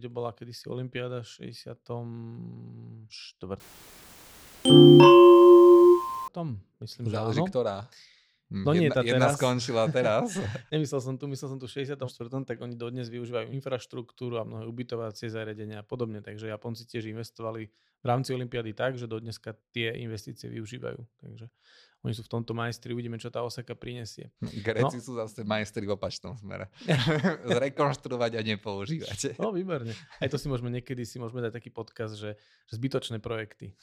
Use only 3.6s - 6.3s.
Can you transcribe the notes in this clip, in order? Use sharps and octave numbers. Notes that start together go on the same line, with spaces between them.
D3 C4 F4 G7
C#5 A#5 C6